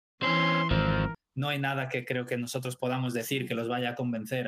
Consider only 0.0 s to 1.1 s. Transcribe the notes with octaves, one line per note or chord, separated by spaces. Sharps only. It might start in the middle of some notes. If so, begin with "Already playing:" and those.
E3 C4 C#4 C6
G#1 F3 C4 A#4